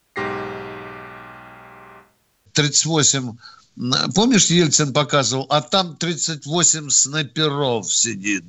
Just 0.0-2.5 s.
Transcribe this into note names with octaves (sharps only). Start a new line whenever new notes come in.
B1 G#2 G4 A#6 C7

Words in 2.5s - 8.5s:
38 Помнишь, Ельцин показывал, а там 38 снайперов сидит,